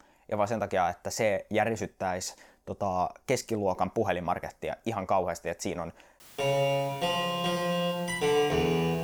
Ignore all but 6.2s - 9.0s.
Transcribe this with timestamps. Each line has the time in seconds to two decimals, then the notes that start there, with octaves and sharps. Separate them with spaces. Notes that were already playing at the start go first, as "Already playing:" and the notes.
6.39 C#3
7.02 F3
7.44 F3
8.08 B5
8.22 D3
8.50 E2